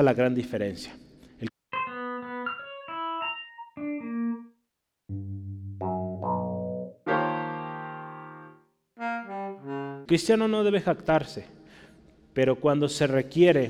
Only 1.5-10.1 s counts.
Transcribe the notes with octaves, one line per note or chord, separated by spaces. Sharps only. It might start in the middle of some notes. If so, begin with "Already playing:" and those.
C5
B3
B3
F6
C#5
E4
A#5
D4
A#3
G2
F#2
B1
D#3 F3 A#3 G4 C5 C#5
A#3
G3
C#3